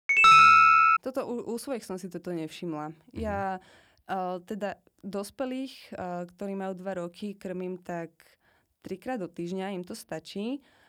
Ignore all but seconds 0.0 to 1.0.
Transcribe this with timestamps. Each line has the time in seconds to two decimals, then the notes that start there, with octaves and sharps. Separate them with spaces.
0.09 C#7
0.17 E7
0.24 E6
0.32 D#7
0.39 F6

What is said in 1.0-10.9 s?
Toto, u, u svojich som si toto nevšimla. Uh-huh. Ja uh, teda dospelých, uh, ktorí majú dva roky, krmím tak trikrát do týždňa, im to stačí.